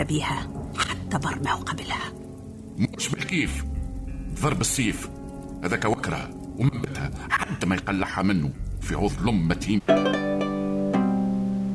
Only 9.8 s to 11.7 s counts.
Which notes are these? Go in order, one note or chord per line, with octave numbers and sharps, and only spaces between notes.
D3 G3 B3 E5
D5
C5
D5
D5
B2 G3 C4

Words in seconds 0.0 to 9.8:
بيها. حتى برمة وقبلها مش بالكيف ضرب السيف. هذاك وكرة ومبتها حتى ما يقلعها منه. في عوض الأم متين